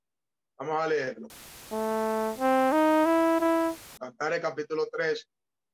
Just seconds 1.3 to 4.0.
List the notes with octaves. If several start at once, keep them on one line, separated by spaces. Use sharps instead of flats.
A3
C4
D#4
E4
E4